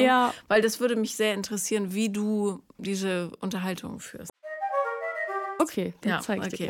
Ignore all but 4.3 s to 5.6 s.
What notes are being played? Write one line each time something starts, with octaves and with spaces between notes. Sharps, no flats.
D#5
G5
C#5
A#4
E5
D#5
G4
G4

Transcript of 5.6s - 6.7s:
Okay, dann ja, zeig ich dir okay.